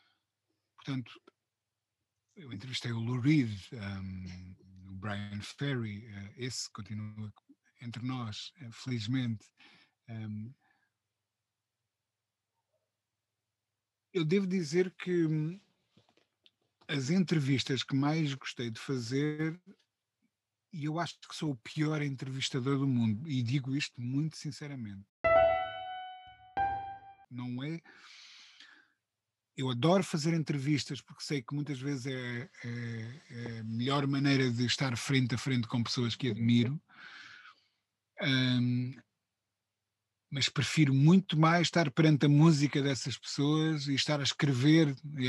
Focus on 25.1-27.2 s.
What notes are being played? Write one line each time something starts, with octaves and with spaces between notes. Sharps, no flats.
E5
F#5
G5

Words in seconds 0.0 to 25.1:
portanto, eu entrevistei o Lou Reed, um, o Brian Ferry, uh, esse continua entre nós, uh, felizmente. Um, eu devo dizer que hum, as entrevistas que mais gostei de fazer, e eu acho que sou o pior entrevistador do mundo, e digo isto muito sinceramente,